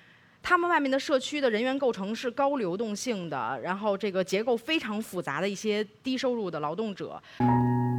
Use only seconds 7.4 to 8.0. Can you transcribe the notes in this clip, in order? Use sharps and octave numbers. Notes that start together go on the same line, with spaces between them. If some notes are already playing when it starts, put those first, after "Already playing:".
Already playing: B2 G#5
A#5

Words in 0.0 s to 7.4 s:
他们外面的社区的人员构成是高流动性的，然后这个结构非常复杂的一些低收入的劳动者，